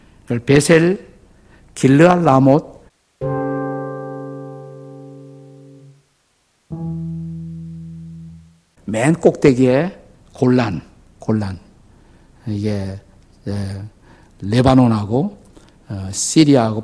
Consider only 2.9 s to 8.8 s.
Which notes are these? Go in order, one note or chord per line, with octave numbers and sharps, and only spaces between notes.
C#3 G4 A4 C5
E2 E3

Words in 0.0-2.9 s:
베셀, 길르알 라못,